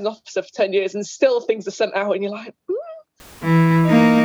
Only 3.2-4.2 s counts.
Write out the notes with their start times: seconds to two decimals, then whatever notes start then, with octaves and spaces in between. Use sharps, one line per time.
3.44 E3
3.86 A#3 D#4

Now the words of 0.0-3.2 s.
an officer for 10 years and still things are sent out and you're like, "Hmm,